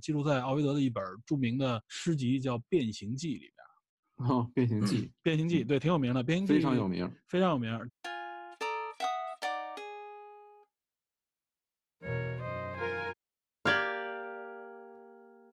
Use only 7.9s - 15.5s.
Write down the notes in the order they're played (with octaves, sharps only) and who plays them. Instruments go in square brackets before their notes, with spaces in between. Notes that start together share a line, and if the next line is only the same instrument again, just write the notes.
[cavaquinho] F4 G#5
A4 D5 A#5 D#6
E5 F#5 D#6
D#4 D5 F#5 D6
G#4
[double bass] E2 B2 [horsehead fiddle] A#4 C#5
[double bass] F#2 [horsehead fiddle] C5 D#5
[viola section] F4 A#4 [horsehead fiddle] G#5
[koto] A#3 G4 D5 [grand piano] F6 G#6 F#7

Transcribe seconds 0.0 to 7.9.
记录在奥维德的一本著名的诗集叫《变形记》里边。哦，变形记，变形记，对，挺有名的。变形记非常有名，非常有名。